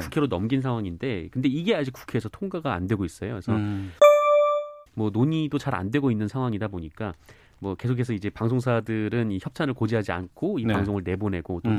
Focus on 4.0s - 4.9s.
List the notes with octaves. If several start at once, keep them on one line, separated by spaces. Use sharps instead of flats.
D5 D6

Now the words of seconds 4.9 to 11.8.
뭐 논의도 잘 안 되고 있는 상황이다 보니까 뭐 계속해서 이제 방송사들은 이 협찬을 고지하지 않고 이 네. 방송을 내보내고 또 음.